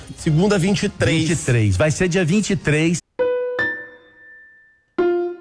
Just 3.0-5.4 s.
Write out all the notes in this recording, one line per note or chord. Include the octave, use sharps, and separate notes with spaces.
B4
A6
F4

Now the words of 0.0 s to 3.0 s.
segunda 23. 23. Vai ser dia 23.